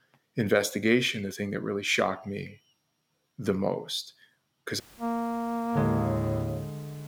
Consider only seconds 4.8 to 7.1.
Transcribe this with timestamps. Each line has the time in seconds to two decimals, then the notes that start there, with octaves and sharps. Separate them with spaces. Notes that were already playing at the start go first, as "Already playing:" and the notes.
4.99 A#3
5.74 D#2 A2 D3 G#3